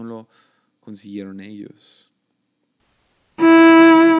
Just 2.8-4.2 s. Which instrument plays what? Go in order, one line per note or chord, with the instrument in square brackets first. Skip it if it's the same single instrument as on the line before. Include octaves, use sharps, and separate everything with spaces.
[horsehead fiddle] E4